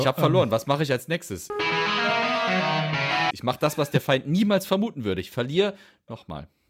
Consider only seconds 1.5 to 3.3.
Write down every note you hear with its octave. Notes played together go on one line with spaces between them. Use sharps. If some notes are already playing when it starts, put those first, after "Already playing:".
Already playing: G#4
E3
E3
G#3
A#3
D#5
A#3 E5
B3
A#3
F#3
D#3
C#3
E3 F#5